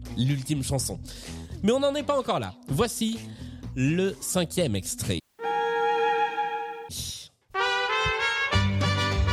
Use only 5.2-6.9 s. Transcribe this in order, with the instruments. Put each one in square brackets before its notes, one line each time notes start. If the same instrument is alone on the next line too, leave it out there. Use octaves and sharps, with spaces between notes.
[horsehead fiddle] A#4 G#5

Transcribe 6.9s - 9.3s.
C'est